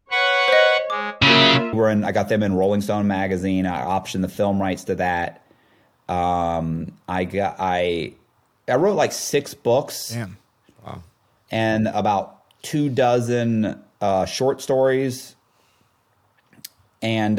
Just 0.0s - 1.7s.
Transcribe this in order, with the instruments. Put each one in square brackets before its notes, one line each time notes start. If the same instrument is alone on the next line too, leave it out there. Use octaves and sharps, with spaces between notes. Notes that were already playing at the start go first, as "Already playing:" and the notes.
[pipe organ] B4 F#5 C#6 [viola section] C#5
[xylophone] C5 D#5
[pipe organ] G#3 [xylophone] D6
[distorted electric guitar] C#3 [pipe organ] F#3 B5 [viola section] A#3 F4 E5